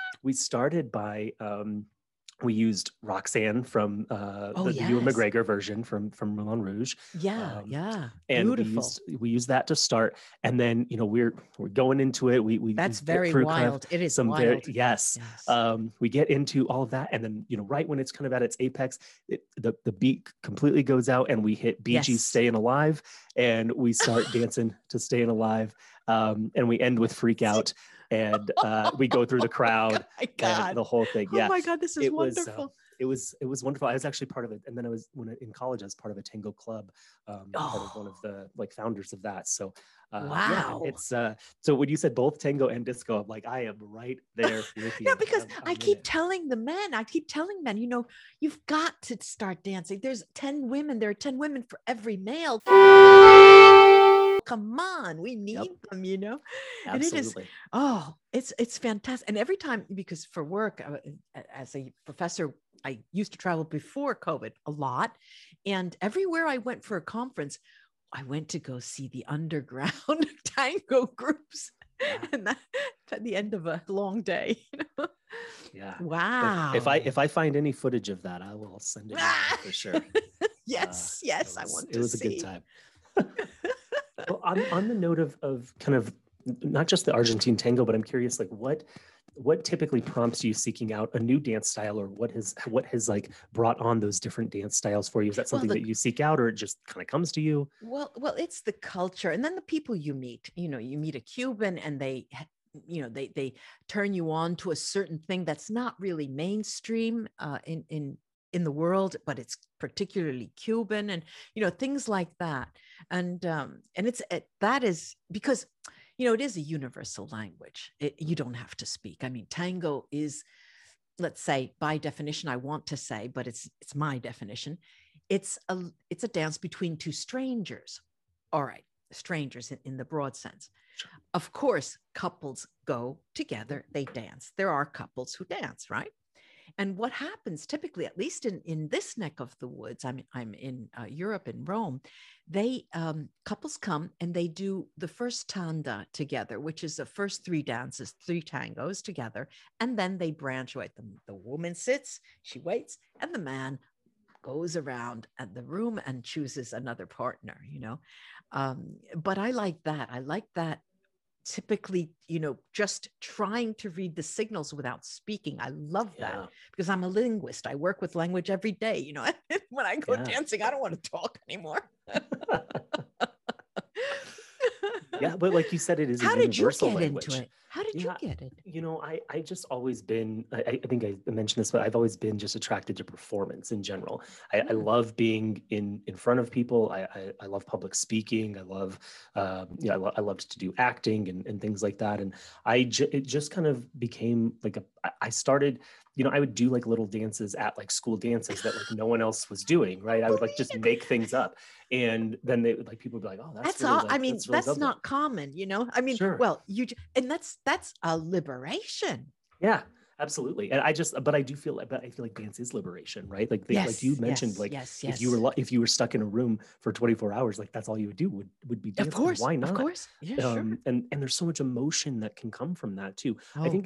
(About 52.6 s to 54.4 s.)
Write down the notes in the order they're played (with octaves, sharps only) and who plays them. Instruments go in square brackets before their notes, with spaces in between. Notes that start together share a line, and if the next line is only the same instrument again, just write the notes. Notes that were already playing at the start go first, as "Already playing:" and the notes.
[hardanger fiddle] G4 [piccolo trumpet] B4
[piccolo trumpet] A4